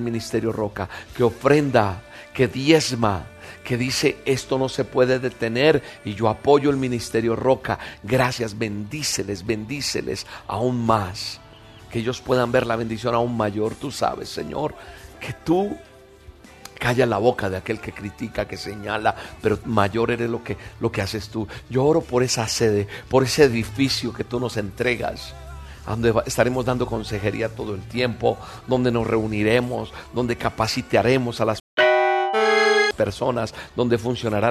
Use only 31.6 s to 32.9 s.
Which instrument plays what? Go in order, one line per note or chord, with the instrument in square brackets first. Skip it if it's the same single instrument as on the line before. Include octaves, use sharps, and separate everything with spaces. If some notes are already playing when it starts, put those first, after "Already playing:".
[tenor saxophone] F#4 [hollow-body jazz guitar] D#5 [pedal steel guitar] G5 B5 F#6
[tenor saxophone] A3 [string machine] G#4 G#6 C7